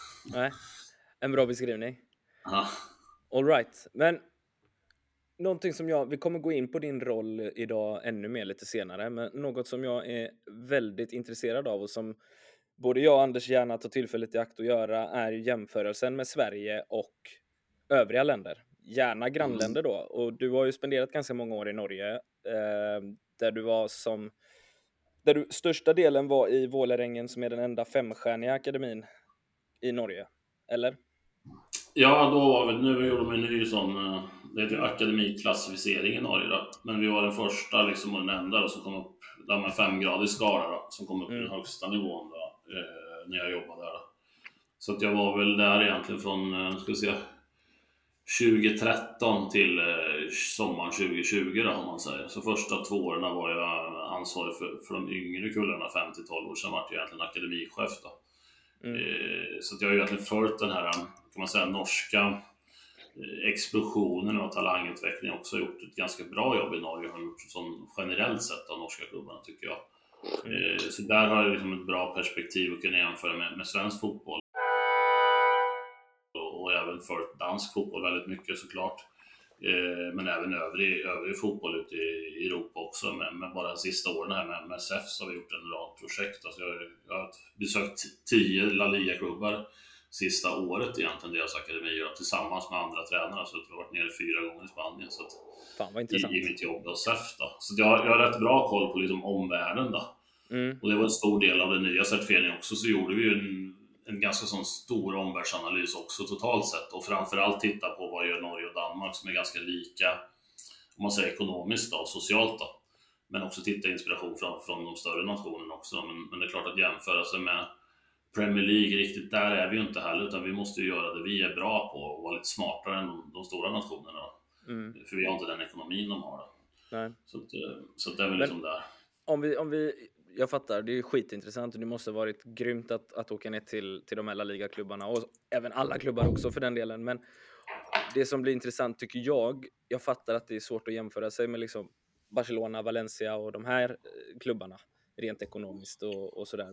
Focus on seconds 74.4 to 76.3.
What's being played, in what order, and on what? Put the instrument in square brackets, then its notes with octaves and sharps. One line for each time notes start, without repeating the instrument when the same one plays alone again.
[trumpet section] A4 B4 D#5 F#5 G5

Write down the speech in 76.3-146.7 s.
och, och även följt dansk fotboll väldigt mycket såklart. Eh, men även övrig, övrig fotboll ute i Europa också. Men, men bara de sista åren här med, med SEF så har vi gjort en rad projekt. Alltså jag, jag har besökt tio La Liga-klubbar sista året egentligen, deras akademier tillsammans med andra tränare. Så jag har varit nere fyra gånger i Spanien. Så att, Fan vad intressant. I, i mitt jobb hos SEF då. Så jag, jag har rätt bra koll på liksom omvärlden då. Mm. Och det var en stor del av den nya certifieringen också, så gjorde vi ju en en ganska sån stor omvärldsanalys också totalt sett och framförallt titta på vad gör Norge och Danmark som är ganska lika, om man säger ekonomiskt då, och socialt då. Men också titta inspiration från, från de större nationerna också. Men, men det är klart att jämföra sig med Premier League, riktigt där är vi ju inte heller, utan vi måste ju göra det vi är bra på och vara lite smartare än de, de stora nationerna. Mm. För vi har inte den ekonomin de har. Nej. Så, att, eh, så att det är väl liksom där. Om vi, om vi jag fattar, det är skitintressant och det måste varit grymt att, att åka ner till, till de här ligaklubbarna och även alla klubbar också för den delen. Men det som blir intressant tycker jag, jag fattar att det är svårt att jämföra sig med liksom Barcelona, Valencia och de här eh, klubbarna rent ekonomiskt och, och sådär.